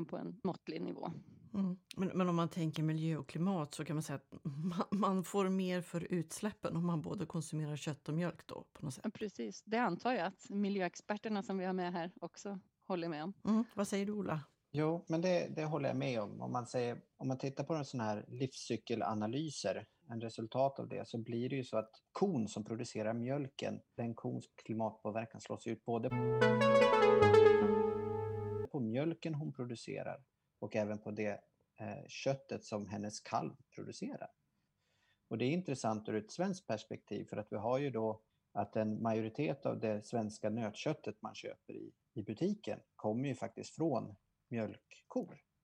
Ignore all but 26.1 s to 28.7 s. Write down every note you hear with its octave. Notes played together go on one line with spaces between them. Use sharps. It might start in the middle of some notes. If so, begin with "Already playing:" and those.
Already playing: B2 A3 A4
A3 B4
C#5
C#5
A3 B4
A4
G#4
G#2 G#4
A4
G#4
G#2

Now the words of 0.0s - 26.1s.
på en måttlig nivå. Mm. Men, men, om man tänker miljö och klimat så kan man säga att man, man, får mer för utsläppen om man både konsumerar kött och mjölk då? på något sätt. Ja, precis, det antar jag att miljöexperterna som vi har med här också håller med om. Mm. Vad säger du Ola? Jo, men det, det håller jag med om. Om man, säger, om man tittar på en sån här livscykelanalyser, en resultat av det, så blir det ju så att kon som producerar mjölken, den kons klimatpåverkan slås ut både